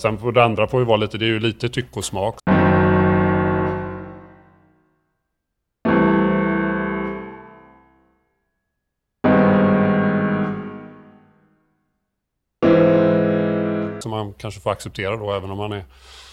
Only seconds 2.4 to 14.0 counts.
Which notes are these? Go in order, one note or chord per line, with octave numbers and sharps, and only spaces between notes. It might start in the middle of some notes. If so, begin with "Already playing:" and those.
F#1 F#2 D#3
C2 C3 E3 A3
G#1 G2 D#3 G#3 B3
G#2 E3 G#3 C4 E4